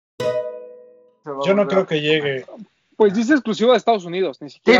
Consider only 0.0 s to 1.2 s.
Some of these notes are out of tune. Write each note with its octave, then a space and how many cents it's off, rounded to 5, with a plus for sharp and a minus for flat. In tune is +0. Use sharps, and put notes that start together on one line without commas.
B4 +0 D#5 +0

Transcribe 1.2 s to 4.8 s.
yo no creo que llegue. Pues dice exclusivo de Estados Unidos, ni Sí, siquiera.